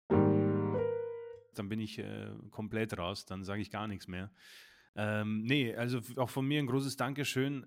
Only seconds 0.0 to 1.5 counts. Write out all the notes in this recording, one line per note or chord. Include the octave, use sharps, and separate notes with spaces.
G#2 D#3 G3 A#3
A#4 B4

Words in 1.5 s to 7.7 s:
dann bin ich äh, komplett raus, dann sage ich gar nichts mehr. Ähm, nee, also auch von mir ein großes Dankeschön.